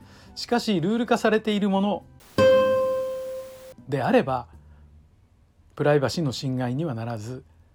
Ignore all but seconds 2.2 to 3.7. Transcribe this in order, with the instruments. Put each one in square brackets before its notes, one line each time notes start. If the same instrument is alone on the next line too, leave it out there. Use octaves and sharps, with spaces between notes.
[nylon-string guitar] C5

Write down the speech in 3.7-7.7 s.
であればプライバシーの侵害にはならず